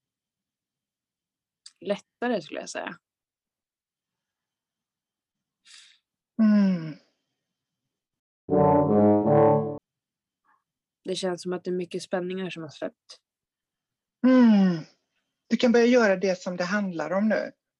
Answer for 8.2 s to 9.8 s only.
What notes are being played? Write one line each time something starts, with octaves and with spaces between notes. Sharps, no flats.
F#2 D3
G#2
A2 D3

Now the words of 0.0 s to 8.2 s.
Lättare skulle jag säga. Mm.